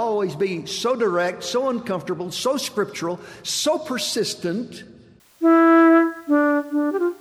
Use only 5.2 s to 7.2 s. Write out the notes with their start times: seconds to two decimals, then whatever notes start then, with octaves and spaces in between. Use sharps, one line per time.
5.42 E4
6.28 D4
6.71 D4
6.92 G4
7.00 F4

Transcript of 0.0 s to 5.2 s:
always be so direct, so uncomfortable, so scriptural, so persistent,